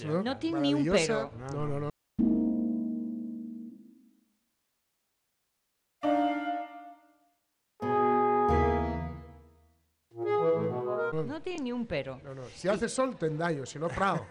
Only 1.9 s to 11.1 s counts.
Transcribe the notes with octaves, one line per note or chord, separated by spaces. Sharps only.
G#3 A#3 C4 C#4 D#4 E4
D4 D#4 F5
B2 G#4
D#2 C#3 E3 A#3 B6
A#2
G#4
E3
A2
B2
G#3
A#4